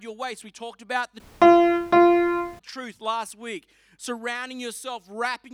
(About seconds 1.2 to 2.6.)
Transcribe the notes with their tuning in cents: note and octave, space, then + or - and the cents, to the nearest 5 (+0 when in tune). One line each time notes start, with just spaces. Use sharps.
F4 -30
F4 -15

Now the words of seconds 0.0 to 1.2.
your waist. We talked about the